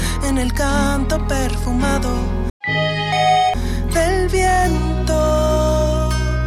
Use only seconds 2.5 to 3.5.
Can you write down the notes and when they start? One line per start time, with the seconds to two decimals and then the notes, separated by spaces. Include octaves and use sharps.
2.64 G#1 G#4 D#5 B6
3.12 F#5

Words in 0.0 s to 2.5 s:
en el canto perfumado